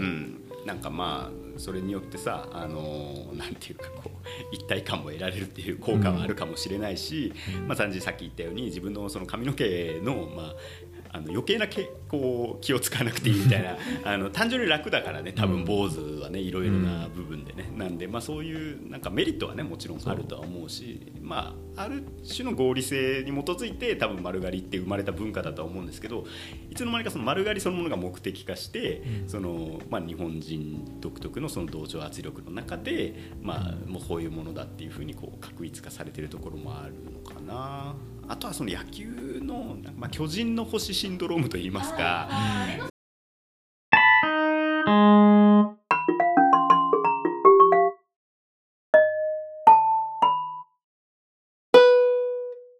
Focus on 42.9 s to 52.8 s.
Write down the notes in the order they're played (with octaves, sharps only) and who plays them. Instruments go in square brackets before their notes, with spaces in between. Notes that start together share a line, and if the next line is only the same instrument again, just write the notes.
[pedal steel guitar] A5 B5
D#4
G#3
[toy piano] B5
F4
F5
C#4
C6
C6
G#4
A#5
F4
G4
C#6
F5
D#5
A5
B5
[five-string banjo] B4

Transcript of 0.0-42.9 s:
うん、なんかまあそれによってさあのーなんていうかこう一体感も得られるっていう効果はあるかもしれないし、まあ、単純にさっき言ったように自分のその髪の毛の、まあの余計なけこう気を使わなくていいみたいな。あの単純に楽だからね多分坊主はねいろいろな部分でね、なんで、まあ、そういうなんかメリットはねもちろんあるとは思うしまあ、ある種の合理性に基づいて多分丸刈りって生まれた文化だとは思うんですけどいつの間にかその丸刈りそのものが目的化して、そのまあ、日本人独特のその同調圧力の中で、まあ、もうこういうものだっていうふうにこう確一化されてるところもあるのかな。あとはその野球の、まあ、巨人の星シンドロームといいますか。